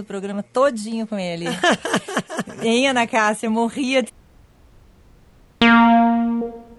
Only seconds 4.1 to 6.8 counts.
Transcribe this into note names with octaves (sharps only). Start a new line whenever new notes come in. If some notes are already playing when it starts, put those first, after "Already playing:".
A#3